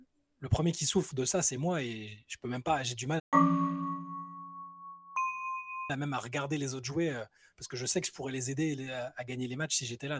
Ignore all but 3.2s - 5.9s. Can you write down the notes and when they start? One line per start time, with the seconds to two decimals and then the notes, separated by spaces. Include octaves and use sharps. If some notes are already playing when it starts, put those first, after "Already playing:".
3.33 E3 F3 C#4 C#6
5.16 C6 D#7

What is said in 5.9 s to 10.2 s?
à même à regarder les autres jouer, euh, parce que je sais que je pourrais les aider à, gagner les matchs si j'étais là.